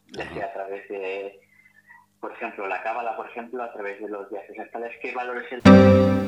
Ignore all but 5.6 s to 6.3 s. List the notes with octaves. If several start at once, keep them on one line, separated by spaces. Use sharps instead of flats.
G2 G3 C4 G4 C5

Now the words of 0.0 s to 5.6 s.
Ya a través de, por ejemplo, la cábala, por ejemplo, a través de los viajes astrales, qué valores en